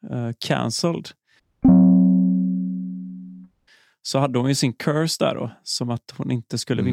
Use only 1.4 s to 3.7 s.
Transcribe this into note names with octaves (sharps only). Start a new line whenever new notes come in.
F#3 C4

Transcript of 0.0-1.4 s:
cancelled